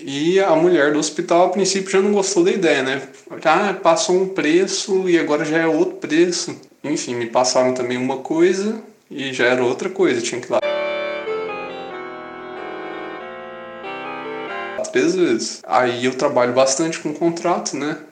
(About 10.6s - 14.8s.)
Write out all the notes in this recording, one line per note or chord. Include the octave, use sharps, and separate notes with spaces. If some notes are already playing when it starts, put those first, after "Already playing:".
A2 F#3 A3 D5
F2 C3 D#3 F#3 A4
G#4
G4
E2 B2 G#3 C4 F#4
A2 E3 G#3 C4 D#4
A#2 F3 A3
C3 E3 G3 C4 E4 G4
G#4
A4
A#2 G3 C4 F4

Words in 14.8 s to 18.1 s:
três vezes. Aí eu trabalho bastante com contrato, né?